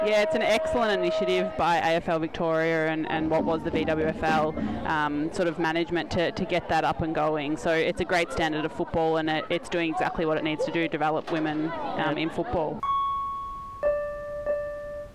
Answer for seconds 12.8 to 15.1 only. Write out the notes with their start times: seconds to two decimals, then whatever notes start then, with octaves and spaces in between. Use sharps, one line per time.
12.83 C#6
13.83 D5
14.46 D5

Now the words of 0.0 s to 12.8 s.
Yeah, it's an excellent initiative by AFL Victoria and, and what was the VWFL um, sort of management to, to get that up and going. So it's a great standard of football, and it, it's doing exactly what it needs to do: develop women um, in football.